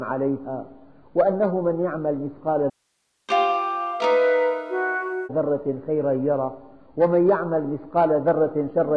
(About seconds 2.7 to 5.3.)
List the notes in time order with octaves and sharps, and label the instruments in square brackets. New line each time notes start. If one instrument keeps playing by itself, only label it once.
[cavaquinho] F4 G4 C5
[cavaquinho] D#4 A#4 E5 [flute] B4
[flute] F#4